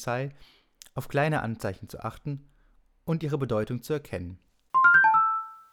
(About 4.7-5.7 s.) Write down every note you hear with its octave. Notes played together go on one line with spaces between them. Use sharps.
C6
F6
G6
A5
E6